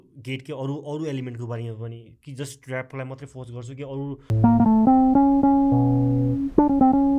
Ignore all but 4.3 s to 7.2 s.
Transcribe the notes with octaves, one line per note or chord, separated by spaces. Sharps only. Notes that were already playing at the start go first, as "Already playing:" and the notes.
Already playing: A2
A#3
A#3
A3
C4
C#4
C#4
B2
D4
C#4
C4
C#4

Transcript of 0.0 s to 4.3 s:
get कि अरू अरू एलिमेन्टको बारेमा पनि? कि जस्ट ऱ्यापलाई मात्रै फोर्स गर्छु कि अरू